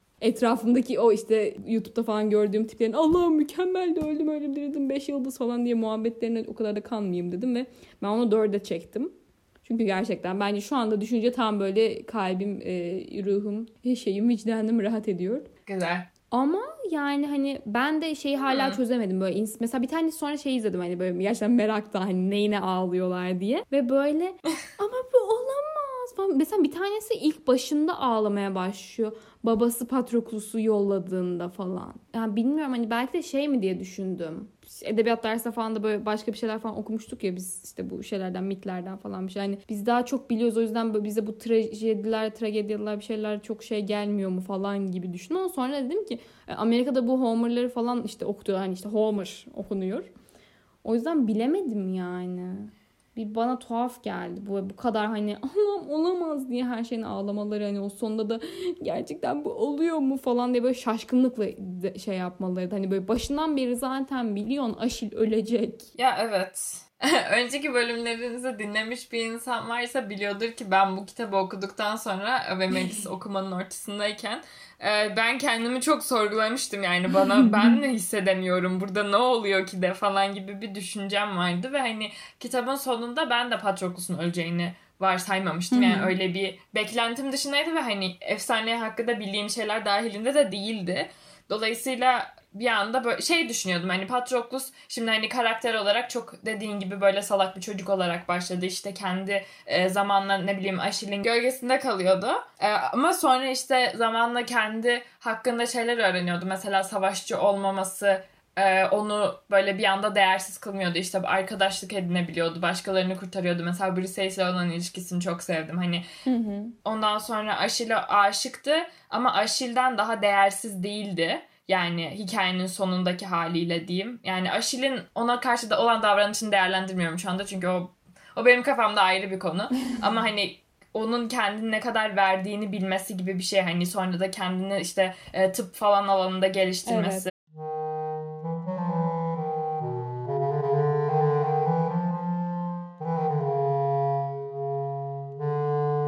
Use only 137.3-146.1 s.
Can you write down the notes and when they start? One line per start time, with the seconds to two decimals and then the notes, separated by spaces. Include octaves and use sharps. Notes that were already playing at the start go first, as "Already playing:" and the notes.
137.50 D#3
138.43 E3
138.66 F#3
138.78 F3
138.90 E3
139.36 D#3
139.81 B2
140.27 C#3
140.39 C#3
140.52 D3
140.62 C#3
140.75 D3
141.09 D#3
141.21 D3
141.44 D#3
141.66 E3
141.89 F3
142.12 F3
143.01 D#3
143.05 E3
143.17 D#3
143.29 D3
143.41 C#3
144.45 C#3
145.36 D3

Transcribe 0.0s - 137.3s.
Etrafımdaki o işte YouTube'da falan gördüğüm tiplerin Allah'ım mükemmel de öldüm öldüm dirildim 5 yıldız falan diye muhabbetlerine o kadar da kanmayayım dedim ve ben onu 4'e çektim. Çünkü gerçekten bence şu anda düşünce tam böyle kalbim, e, ruhum, şeyim, vicdanım rahat ediyor. Güzel. Ama yani hani ben de şeyi hala Hı. çözemedim böyle. Mesela bir tane sonra şey izledim hani böyle gerçekten merakta hani neyine ağlıyorlar diye. Ve böyle ama bu olamaz falan. Mesela bir tanesi ilk başında ağlamaya başlıyor. Babası Patroklus'u yolladığında falan. Yani bilmiyorum hani belki de şey mi diye düşündüm. Edebiyat dersinde falan da böyle başka bir şeyler falan okumuştuk ya biz işte bu şeylerden mitlerden falan bir şey. Hani biz daha çok biliyoruz o yüzden bize bu trajediler, tragedyalar bir şeyler çok şey gelmiyor mu falan gibi düşündüm. Ama sonra dedim ki e, Amerika'da bu Homer'ları falan işte okutuyorlar. Hani işte Homer okunuyor. O yüzden bilemedim yani. Bir bana tuhaf geldi. Bu bu kadar hani Allah'ım olamaz diye her şeyin ağlamaları hani o sonunda da gerçekten bu oluyor mu falan diye böyle şaşkınlıkla şey yapmaları. Hani böyle başından beri zaten biliyorsun Aşil ölecek. Ya evet. Önceki bölümlerinizi dinlemiş bir insan varsa biliyordur ki ben bu kitabı okuduktan sonra ve Melis okumanın ortasındayken e, ben kendimi çok sorgulamıştım yani bana ben ne hissedemiyorum burada ne oluyor ki de falan gibi bir düşüncem vardı ve hani kitabın sonunda ben de Patroklus'un öleceğini varsaymamıştım. Yani öyle bir beklentim dışındaydı ve hani efsane hakkında bildiğim şeyler dahilinde de değildi. Dolayısıyla bir anda böyle şey düşünüyordum hani Patroklus şimdi hani karakter olarak çok dediğin gibi böyle salak bir çocuk olarak başladı işte kendi e, zamanla ne bileyim Aşil'in gölgesinde kalıyordu e, ama sonra işte zamanla kendi hakkında şeyler öğreniyordu mesela savaşçı olmaması e, onu böyle bir anda değersiz kılmıyordu. İşte arkadaşlık edinebiliyordu. Başkalarını kurtarıyordu. Mesela Briseis ile olan ilişkisini çok sevdim. Hani Hı hı. ondan sonra Aşil'e aşıktı ama Aşil'den daha değersiz değildi. Yani hikayenin sonundaki haliyle diyeyim. Yani Aşil'in ona karşı da olan davranışını değerlendirmiyorum şu anda. Çünkü o o benim kafamda ayrı bir konu. Ama hani onun kendini ne kadar verdiğini bilmesi gibi bir şey. Hani sonra da kendini işte e, tıp falan alanında geliştirmesi.